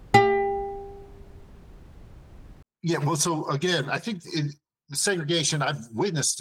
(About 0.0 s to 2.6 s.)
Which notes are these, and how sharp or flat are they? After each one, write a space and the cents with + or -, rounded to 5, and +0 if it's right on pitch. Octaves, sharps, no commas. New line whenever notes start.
G4 +25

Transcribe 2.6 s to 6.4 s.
Yeah. Well, so again, I think it, segregation, I've witnessed